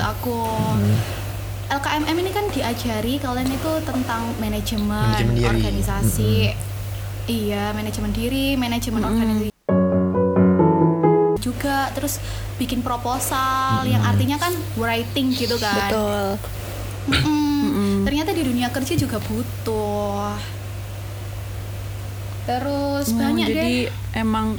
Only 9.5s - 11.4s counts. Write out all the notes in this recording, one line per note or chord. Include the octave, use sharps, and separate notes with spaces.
F#2 C#5
F#2
F#2 B4
F#2
E3 A4
E3
E3 G#4